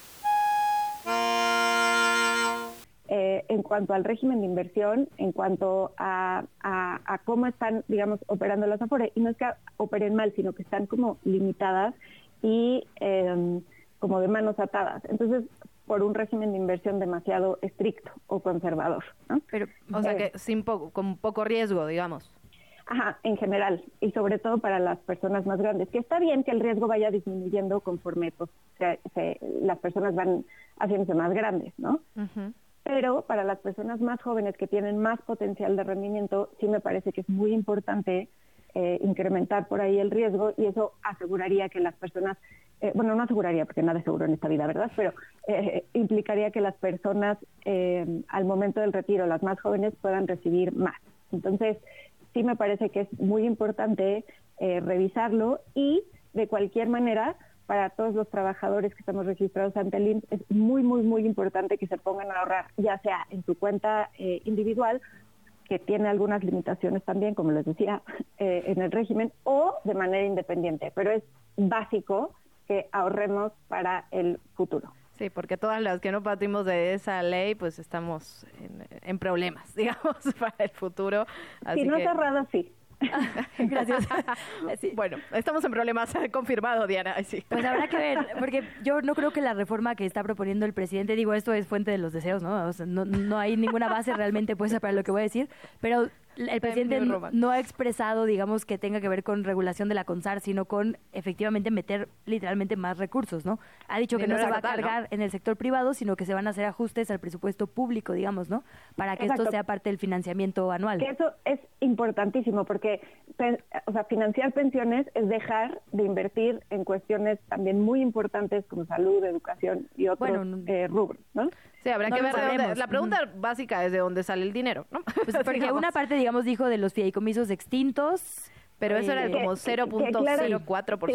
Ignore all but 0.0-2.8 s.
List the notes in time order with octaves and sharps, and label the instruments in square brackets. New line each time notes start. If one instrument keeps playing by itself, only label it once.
[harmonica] G#5
A#3 F4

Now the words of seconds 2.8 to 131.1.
eh, en cuanto al régimen de inversión, en cuanto a, a- a cómo están, digamos, operando las AFORE. Y no es que operen mal, sino que están como limitadas y eh, como de manos atadas. Entonces, por un régimen de inversión demasiado estricto o conservador. ¿no? Pero, o sea, Eh, que sin poco, con poco riesgo, digamos. Ajá, en general, y sobre todo para las personas más grandes, que está bien que el riesgo vaya disminuyendo conforme pues, se- se- las personas van haciéndose más grandes, ¿no? Pero para las personas más jóvenes que tienen más potencial de rendimiento, sí me parece que es muy importante eh, incrementar por ahí el riesgo y eso aseguraría que las personas, eh, bueno, no aseguraría porque nada es seguro en esta vida, ¿verdad? Pero eh, implicaría que las personas al momento del retiro, las más jóvenes, puedan recibir más. Entonces, sí me parece que es muy importante eh, revisarlo y de cualquier manera para todos los trabajadores que estamos registrados ante el IMSS es muy, muy, muy importante que se pongan a ahorrar, ya sea en su cuenta eh, individual, que tiene algunas limitaciones también, como les decía, eh, en el régimen, o de manera independiente. Pero es básico que ahorremos para el futuro. Sí, porque todas las que no partimos de esa ley, pues estamos en, en problemas, digamos, para el futuro. Así si no que- cerrado, sí. Gracias. Bueno, estamos en problemas, confirmado, Diana. Sí. Pues habrá que ver, porque yo no creo que la reforma que está proponiendo el presidente, digo, esto es fuente de los deseos, ¿no? O sea, no, no hay ninguna base realmente puesta para lo que voy a decir, pero el presidente no, ha expresado, digamos, que tenga que ver con regulación de la CONSAR, sino con efectivamente meter literalmente más recursos, ¿no? Ha dicho que no se va a cargar en el sector privado, sino que se van a hacer ajustes al presupuesto público, digamos, ¿no? Para que Exacto. esto sea parte del financiamiento anual. Que eso es importantísimo porque o sea, financiar pensiones es dejar de invertir en cuestiones también muy importantes como salud, educación y otros Bueno, eh, rubros, ¿no? Sí, habrá No que ver de dónde- sabemos. La pregunta básica es de dónde sale el dinero, ¿no? Pues porque una parte, digamos, dijo de los fideicomisos extintos. Pero eso era eh, como Que- que claro- 0.04%.